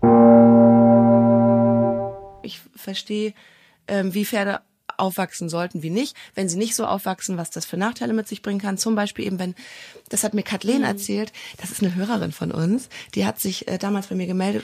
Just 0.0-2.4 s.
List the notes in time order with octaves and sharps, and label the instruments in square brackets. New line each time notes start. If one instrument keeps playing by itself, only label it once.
[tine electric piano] A#2 [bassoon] G3